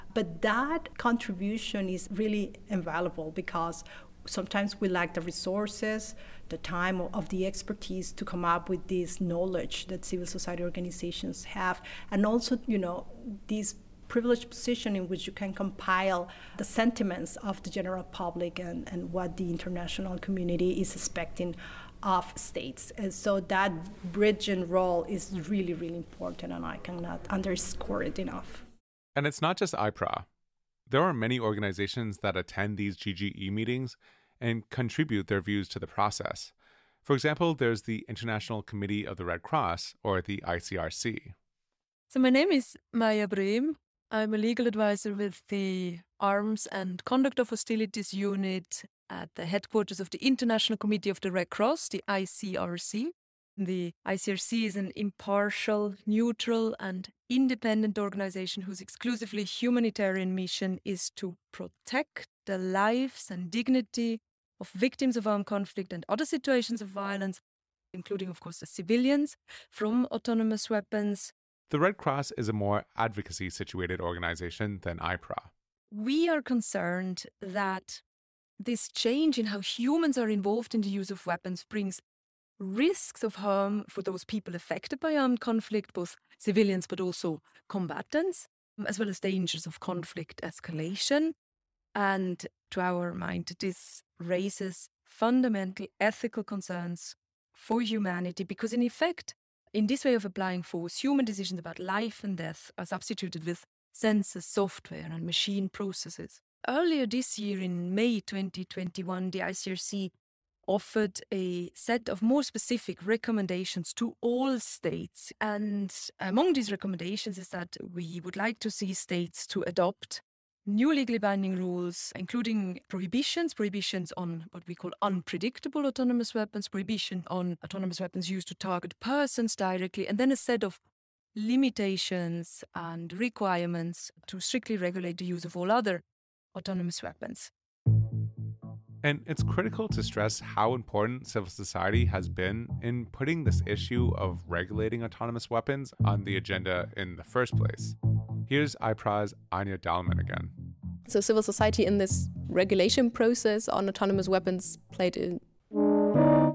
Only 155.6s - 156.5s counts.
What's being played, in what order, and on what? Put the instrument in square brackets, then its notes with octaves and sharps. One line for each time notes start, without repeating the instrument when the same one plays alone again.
[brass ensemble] G#3 D4
[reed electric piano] D3 B3 E4 [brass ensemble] C#4 D#4 D5